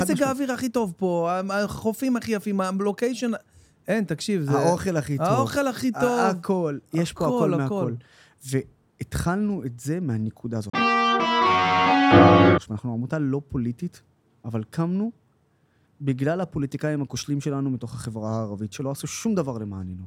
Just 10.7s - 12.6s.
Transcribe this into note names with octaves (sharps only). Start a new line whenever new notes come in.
A#3 G4
E4
F#4 A#4
C#4 F#5
A1 G2 F3
F#4